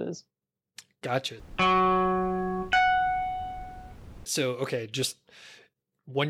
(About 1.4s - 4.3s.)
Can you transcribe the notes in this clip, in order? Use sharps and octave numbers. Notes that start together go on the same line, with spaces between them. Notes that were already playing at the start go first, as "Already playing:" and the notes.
F#3
F#5